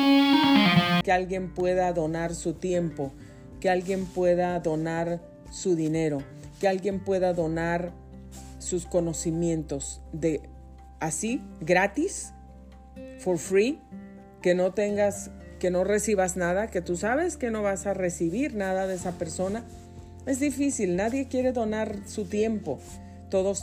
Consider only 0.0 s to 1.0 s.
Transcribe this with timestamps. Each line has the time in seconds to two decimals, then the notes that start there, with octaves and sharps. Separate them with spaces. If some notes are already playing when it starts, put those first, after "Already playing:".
Already playing: C#4
0.33 D#4
0.44 C#4
0.55 G#3
0.65 F3
0.76 F3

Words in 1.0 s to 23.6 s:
que alguien pueda donar su tiempo que alguien pueda donar su dinero, que alguien pueda donar sus conocimientos de así gratis, for free, que no tengas, que no recibas nada, que tú sabes que no vas a recibir nada de esa persona. Es difícil, nadie quiere donar su tiempo. Todos